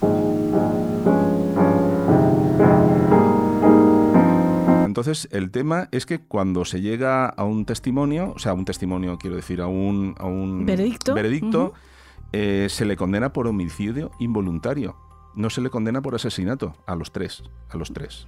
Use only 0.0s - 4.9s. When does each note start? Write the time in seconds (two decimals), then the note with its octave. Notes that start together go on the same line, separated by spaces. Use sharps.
0.02 A#1 G#2 D#3 G#3
0.53 A#1 G#2 D#3 G#3
1.05 G2 F3 G#3 C#4
1.56 G2 F3 G#3 C#4
2.08 G1 F2 C3 D#3 G#3
2.59 G1 F2 C3 D#3 G#3
3.11 G#2 G3 A#3 D#4 G#4
3.62 G#2 G3 A#3 D#4 G#4
4.14 G2 F3 C4 D#4
4.67 F3 C4 D#4